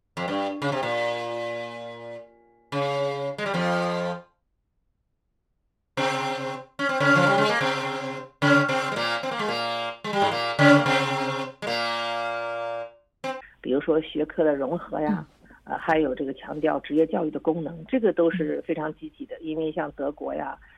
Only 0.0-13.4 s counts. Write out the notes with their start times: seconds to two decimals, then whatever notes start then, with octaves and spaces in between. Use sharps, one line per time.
0.17 F2
0.28 G2
0.62 C#3
0.72 C3
0.83 A#2
2.72 C#3
3.38 G#3
3.46 G3
3.54 F2 F3
5.97 C3 C4
6.79 C#4
6.89 C4
7.00 C#3 C#4
7.16 F3
7.27 G3
7.38 G#3
7.49 A#3
7.61 C3 C4
8.42 C#3 C#4
8.69 C3 C4
8.92 G#3
8.96 A#2 A#3
9.23 C4
9.31 A#3
9.39 G#3
9.48 A#2 A#3
10.04 G#3
10.13 G3
10.21 G#2 G#3
10.32 A#2 A#3
10.59 C#3 C#4
10.79 A#3
10.86 C3 C4
11.62 G#3
11.67 A#2 A#3
13.24 C4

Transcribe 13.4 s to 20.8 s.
比如说学科的融合呀，呃，还有这个强调职业教育的功能，这个都是非常积极的。因为像德国呀、